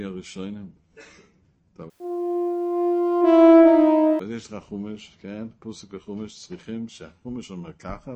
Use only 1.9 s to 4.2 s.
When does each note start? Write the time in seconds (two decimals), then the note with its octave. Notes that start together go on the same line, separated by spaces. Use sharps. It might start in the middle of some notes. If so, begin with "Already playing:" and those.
2.02 F4
3.24 E4
3.64 D#4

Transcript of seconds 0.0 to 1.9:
הראשונים? טוב,